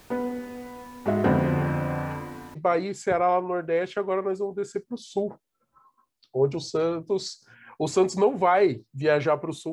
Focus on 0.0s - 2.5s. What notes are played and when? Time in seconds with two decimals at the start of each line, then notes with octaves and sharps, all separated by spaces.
0.10 B3 B4
1.06 G#2 G#3 F#4 E5
1.24 F2 D3 B3 C4 D4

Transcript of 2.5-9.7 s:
Bahia e Ceará lá no Nordeste, agora nós vamos descer para o Sul, onde o Santos o Santos não vai viajar para o Sul,